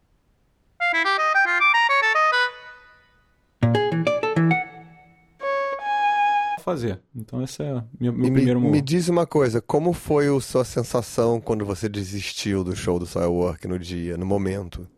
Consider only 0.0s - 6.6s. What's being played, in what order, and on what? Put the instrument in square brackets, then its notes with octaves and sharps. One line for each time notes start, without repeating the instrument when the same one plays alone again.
[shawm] F5
E4
G4
D#5
G5
F4
D6
A#5
C#5
A4
D#5
B4
[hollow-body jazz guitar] A#2
G#4
E3
D5
A4
E3
F#5
[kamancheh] C#5
G#5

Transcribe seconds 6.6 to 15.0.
fazer. Então, esse é meu, meu primeiro me, me diz uma coisa, como foi a sua sensação quando você desistiu do show do Soilwork no dia, no momento?